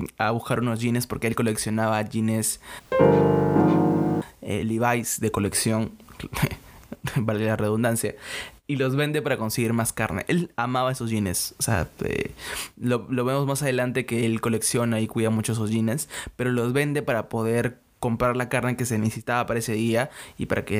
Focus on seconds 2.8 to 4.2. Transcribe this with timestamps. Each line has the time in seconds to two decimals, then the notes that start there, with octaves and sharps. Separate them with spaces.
2.92 C5
2.99 G1 G2 F3 A#4
3.55 G#1 G#2 F3